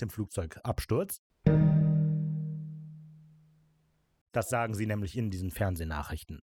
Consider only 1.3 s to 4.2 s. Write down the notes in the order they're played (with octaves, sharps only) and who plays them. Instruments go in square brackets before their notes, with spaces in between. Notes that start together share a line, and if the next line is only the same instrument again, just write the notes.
[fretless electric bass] D#3 G3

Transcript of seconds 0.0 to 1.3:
dem Flugzeugabsturz.